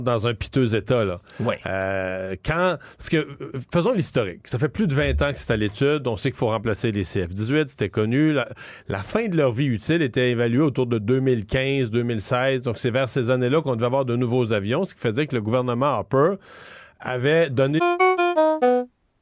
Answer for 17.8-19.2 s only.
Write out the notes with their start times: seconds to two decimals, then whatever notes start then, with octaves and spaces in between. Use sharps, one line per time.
17.81 F4
18.00 F#4
18.18 F4
18.37 D#4
18.62 B3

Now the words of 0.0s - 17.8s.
dans un piteux état. Là. Euh, quand, parce que, faisons l'historique. Ça fait plus de 20 ans que c'est à l'étude. On sait qu'il faut remplacer les CF-18. C'était connu. La, la fin de leur vie utile était évaluée autour de 2015, 2016. Donc, c'est vers ces années-là qu'on devait avoir de nouveaux avions, ce qui faisait que le gouvernement Harper avait donné